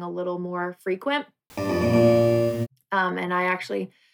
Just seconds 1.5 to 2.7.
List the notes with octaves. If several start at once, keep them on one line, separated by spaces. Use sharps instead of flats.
G2
F2
A#2
A#2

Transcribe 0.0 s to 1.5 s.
a little more frequent.